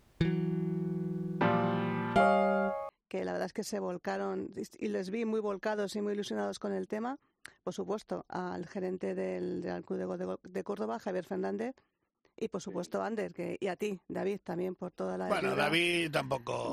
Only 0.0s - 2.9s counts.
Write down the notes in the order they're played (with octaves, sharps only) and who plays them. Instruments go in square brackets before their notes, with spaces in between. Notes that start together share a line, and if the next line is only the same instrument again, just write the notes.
[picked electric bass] E3 F#3
[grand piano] A#2 F3 G3
[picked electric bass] G3 [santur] C#5 D#5 G#5 [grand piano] F5